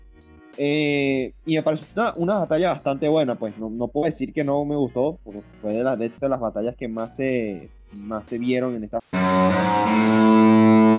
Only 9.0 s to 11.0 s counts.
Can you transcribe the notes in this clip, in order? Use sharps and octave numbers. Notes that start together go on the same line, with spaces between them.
F#2
G#2
A2